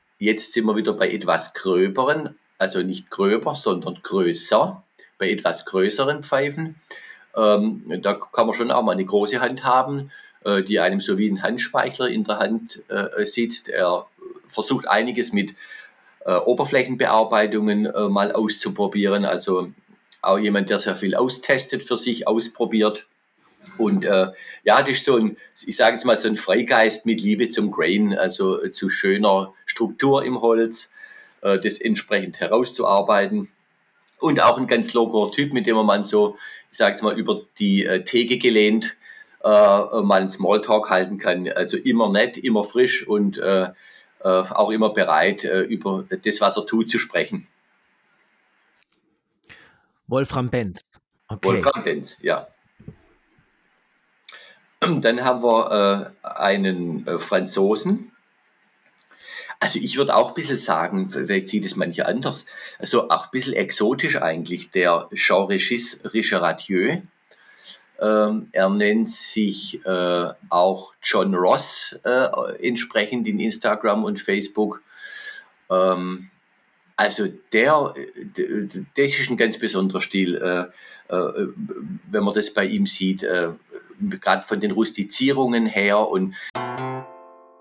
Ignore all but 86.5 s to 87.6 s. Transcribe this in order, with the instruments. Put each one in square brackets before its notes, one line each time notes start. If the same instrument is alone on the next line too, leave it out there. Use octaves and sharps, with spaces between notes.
[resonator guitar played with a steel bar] B2 [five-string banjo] A3 C4 F4
[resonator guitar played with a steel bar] C3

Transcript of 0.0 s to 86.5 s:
jetzt sind wir wieder bei etwas gröberen, also nicht gröber, sondern größer, bei etwas größeren Pfeifen. Ähm, da kann man schon auch mal eine große Hand haben, äh, die einem so wie ein Handspeichler in der Hand äh, sitzt. Er versucht einiges mit äh, Oberflächenbearbeitungen äh, mal auszuprobieren, also auch jemand, der sehr viel austestet für sich, ausprobiert. Und äh, ja, das ist so ein, ich sage jetzt mal, so ein Freigeist mit Liebe zum Grain, also äh, zu schöner Struktur im Holz, das entsprechend herauszuarbeiten. Und auch ein ganz lockerer Typ, mit dem man so, ich sage jetzt mal, über die äh, Theke gelehnt äh, mal einen Smalltalk halten kann. Also immer nett, immer frisch und äh, äh, auch immer bereit, äh, über das, was er tut, zu sprechen. Wolfram Benz. Okay. Wolfram Benz, ja. Dann haben wir äh, einen äh, Franzosen, Also ich würde auch ein bisschen sagen, vielleicht sieht es manche anders, also auch ein bisschen exotisch eigentlich, der Jean-Regis Richardieu. Ähm, er nennt sich äh, auch John Ross äh, entsprechend in Instagram und Facebook. Ähm, also der, das ist ein ganz besonderer Stil, äh, äh, wenn man das bei ihm sieht, äh, gerade von den Rustizierungen her und